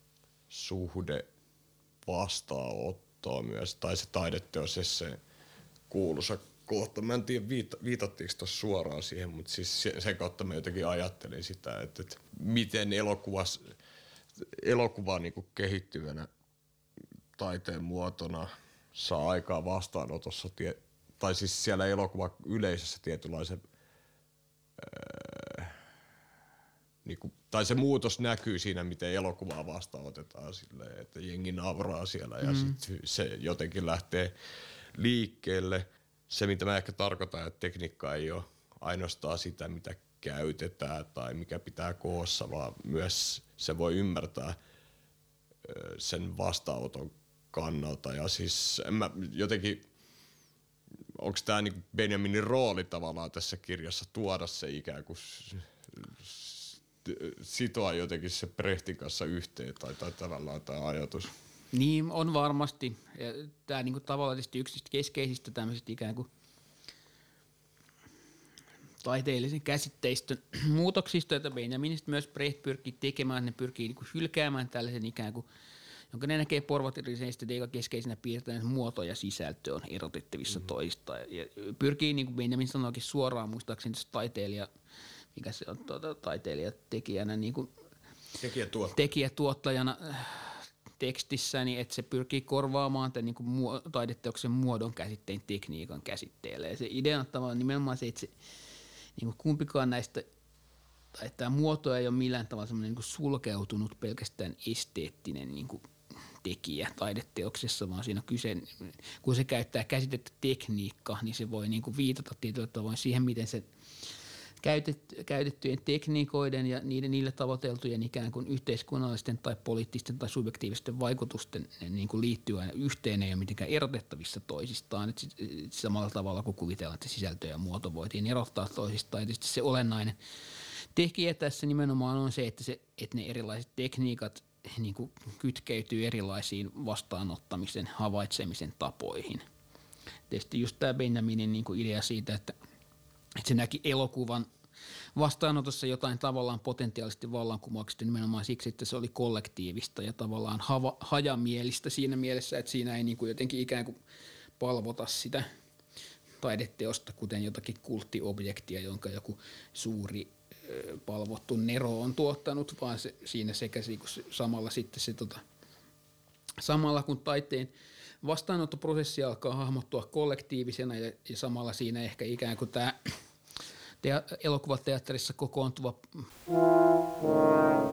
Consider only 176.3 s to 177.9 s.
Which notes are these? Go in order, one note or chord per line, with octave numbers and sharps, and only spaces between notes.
E3 F4
C#2 A2 D#3